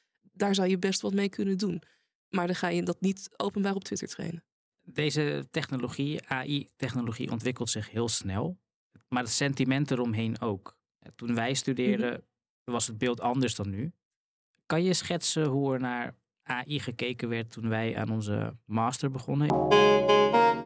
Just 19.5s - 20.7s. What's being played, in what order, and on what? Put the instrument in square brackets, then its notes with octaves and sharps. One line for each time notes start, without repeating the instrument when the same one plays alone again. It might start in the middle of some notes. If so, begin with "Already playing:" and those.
Already playing: [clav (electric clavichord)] D#2 C#3 F#3 C#4
[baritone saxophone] G#3
G#3
A#3